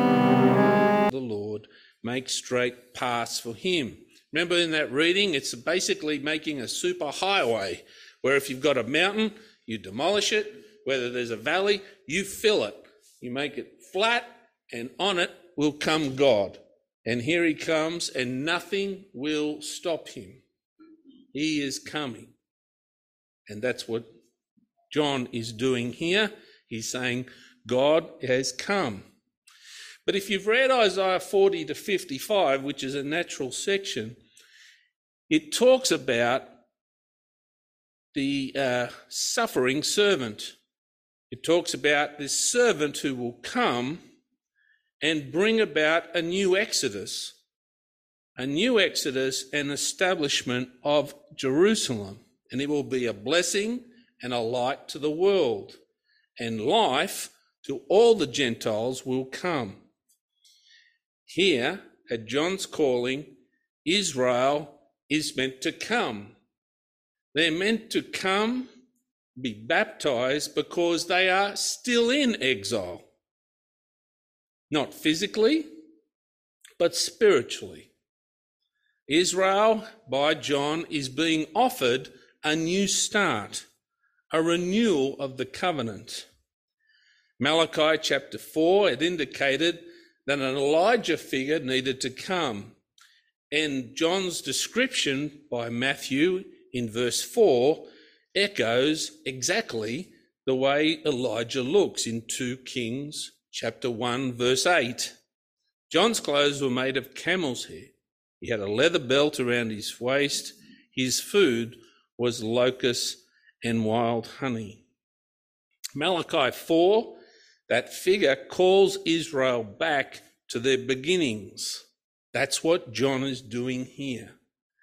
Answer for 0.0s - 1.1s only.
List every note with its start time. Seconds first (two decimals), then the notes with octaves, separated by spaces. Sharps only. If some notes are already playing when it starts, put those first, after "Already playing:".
Already playing: C3 D#3 G3 B3
0.56 G#3